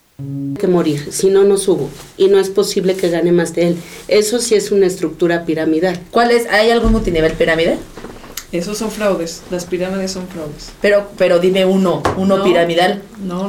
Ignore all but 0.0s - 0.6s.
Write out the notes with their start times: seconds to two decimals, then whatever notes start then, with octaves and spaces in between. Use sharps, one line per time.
0.19 C#3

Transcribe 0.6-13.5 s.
que morir, si no, no subo. Y no es posible que gane más de él. Eso sí es una estructura piramidal. ¿Cuál es? ¿Hay algún multinivel pirámide? Esos son fraudes. Las pirámides son fraudes. Pero, pero dime uno, uno No, piramidal. No,